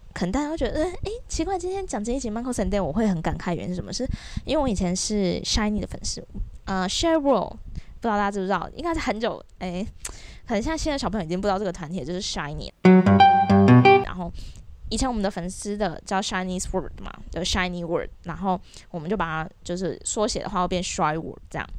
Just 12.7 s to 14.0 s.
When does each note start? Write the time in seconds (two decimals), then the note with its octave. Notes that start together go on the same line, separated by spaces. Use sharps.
12.85 F#3
13.06 G2
13.20 G5
13.49 G2
13.68 B2
13.85 G4